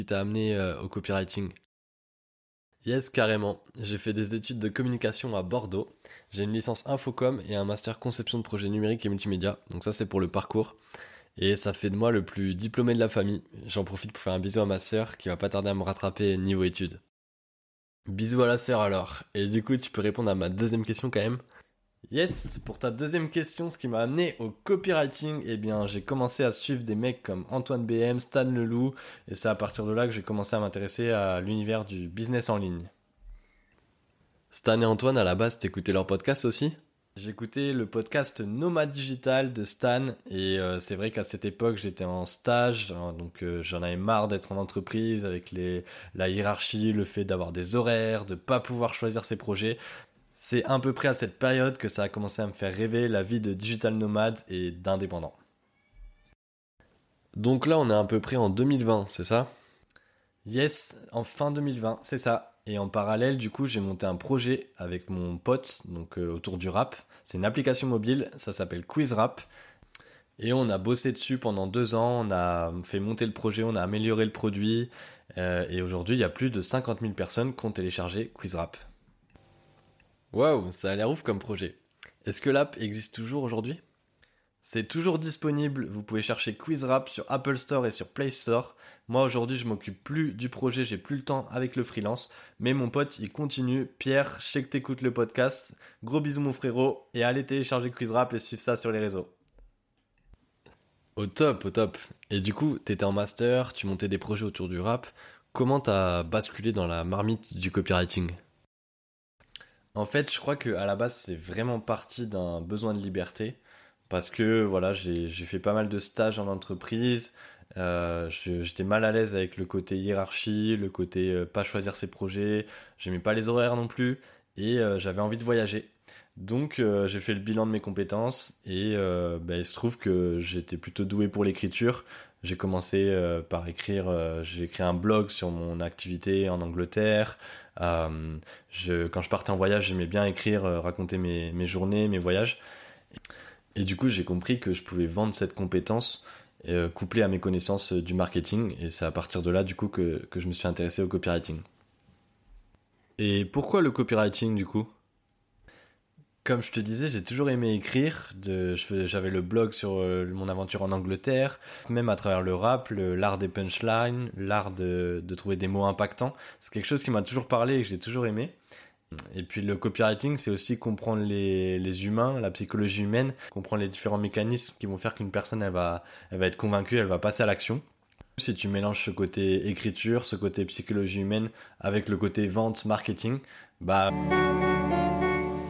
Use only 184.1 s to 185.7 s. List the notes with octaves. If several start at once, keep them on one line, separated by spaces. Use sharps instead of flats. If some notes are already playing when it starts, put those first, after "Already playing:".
Already playing: D#2 D3 F#3 D4
F#4
F#4
F4
F#4